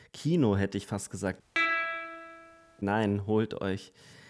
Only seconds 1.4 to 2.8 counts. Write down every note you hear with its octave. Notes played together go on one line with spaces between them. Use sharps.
E4